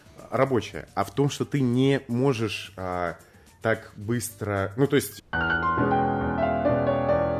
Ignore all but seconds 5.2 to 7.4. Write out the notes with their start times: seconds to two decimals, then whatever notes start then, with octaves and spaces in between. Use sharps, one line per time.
5.33 E2 F#6
5.41 F6
5.50 F#6
5.63 C6
5.77 B2 G#3 C#4
5.91 G5
6.21 E2
6.38 E5
6.43 F5
6.65 B2 G#3 C#4 D5
6.87 C#5
7.09 E2 D5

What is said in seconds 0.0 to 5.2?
а рабочая, а в том, что ты не можешь а, так быстро... Ну, то есть...